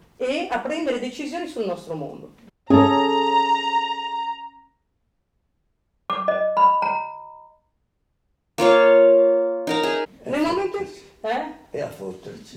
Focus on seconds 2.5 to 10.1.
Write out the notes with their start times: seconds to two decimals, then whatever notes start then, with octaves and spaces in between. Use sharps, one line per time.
2.70 C#4 G#4 A4 A#5
6.10 D6
6.28 D#5
6.57 B5
6.82 A#5
8.58 A#3 F4 C#5 F5
9.67 D#4 A#4 A#5
9.83 G#4 E5